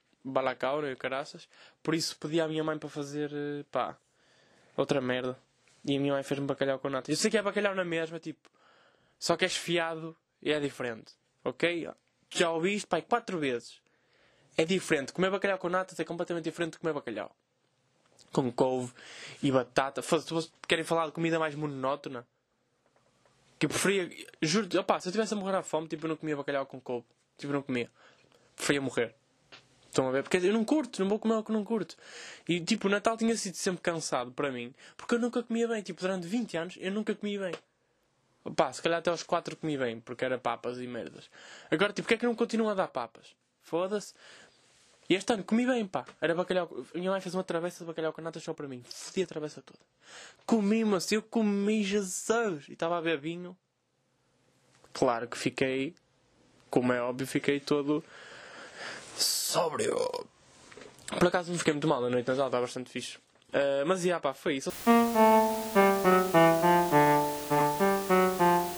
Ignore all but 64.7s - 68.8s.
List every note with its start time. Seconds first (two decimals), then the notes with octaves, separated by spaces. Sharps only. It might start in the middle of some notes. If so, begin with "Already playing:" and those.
64.87 A#3
65.16 A3
65.75 G3
66.04 F#3
66.34 E3
66.62 F3
66.92 D3
67.51 D3
67.80 G3
68.10 F#3
68.40 F3